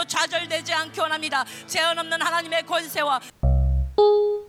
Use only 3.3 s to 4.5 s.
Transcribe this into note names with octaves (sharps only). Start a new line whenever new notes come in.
C2
G#4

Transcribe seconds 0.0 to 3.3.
좌절되지 않기 원합니다. 제한 없는 하나님의 권세와